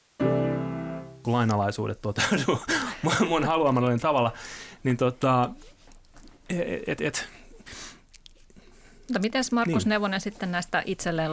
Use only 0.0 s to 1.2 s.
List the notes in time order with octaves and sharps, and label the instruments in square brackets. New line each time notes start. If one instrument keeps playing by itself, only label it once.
[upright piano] C2 C3 E3 A3 D4 D5